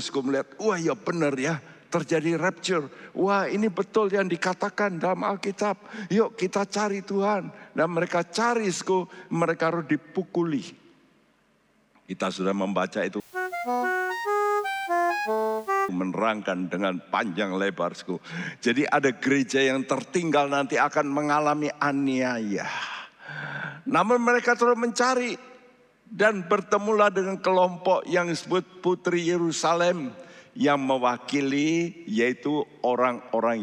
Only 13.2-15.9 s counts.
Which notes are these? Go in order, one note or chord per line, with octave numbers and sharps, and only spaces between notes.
F#4
F5
B3
F#4
A#5
G#4
G5
F4
G#5
A3
G4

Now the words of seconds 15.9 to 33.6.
menerangkan dengan panjang lebar. Sku. Jadi ada gereja yang tertinggal nanti akan mengalami aniaya. Namun mereka terus mencari dan bertemulah dengan kelompok yang disebut Putri Yerusalem yang mewakili yaitu orang-orang